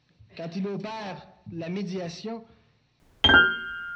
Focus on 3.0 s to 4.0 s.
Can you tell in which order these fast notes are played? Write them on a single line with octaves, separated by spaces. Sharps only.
G7 G6 F6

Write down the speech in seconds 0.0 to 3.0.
quand il opère la médiation,